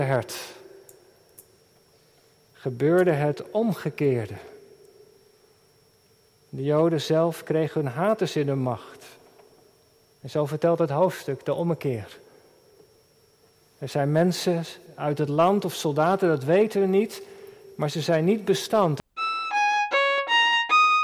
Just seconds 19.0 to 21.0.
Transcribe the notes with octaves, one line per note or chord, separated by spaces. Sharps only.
E6
G#5
C#5
A#5
D#6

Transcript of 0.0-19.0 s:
het. Gebeurde het omgekeerde. De Joden zelf kregen hun haters in de macht. En zo vertelt het hoofdstuk de ommekeer. Er zijn mensen uit het land of soldaten, dat weten we niet, maar ze zijn niet bestand.